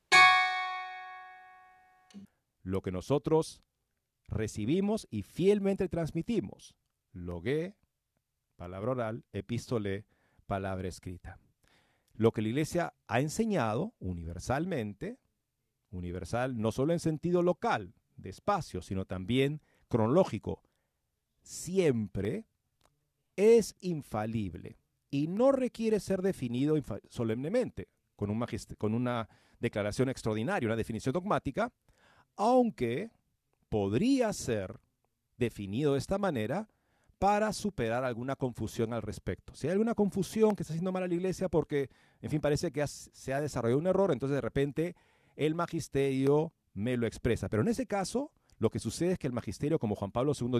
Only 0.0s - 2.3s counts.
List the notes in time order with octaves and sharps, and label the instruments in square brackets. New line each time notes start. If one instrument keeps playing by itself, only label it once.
[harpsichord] F#4 G#5 C#6 D6